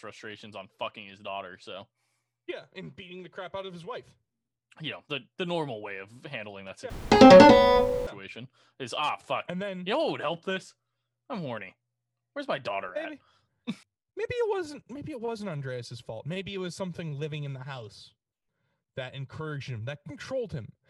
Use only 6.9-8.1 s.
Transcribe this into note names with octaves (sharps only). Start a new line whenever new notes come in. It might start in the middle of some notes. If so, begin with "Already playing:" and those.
G#4
C4
F#3
D4
B3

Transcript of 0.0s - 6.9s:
frustrations on fucking his daughter. So yeah, and beating the crap out of his wife. you know the the normal way of handling that Yeah.